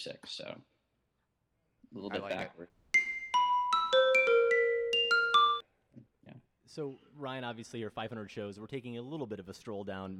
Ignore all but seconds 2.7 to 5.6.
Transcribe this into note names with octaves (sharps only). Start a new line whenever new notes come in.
C7
B5
E6
C5
D7
A#4
B6
F7
F6
D6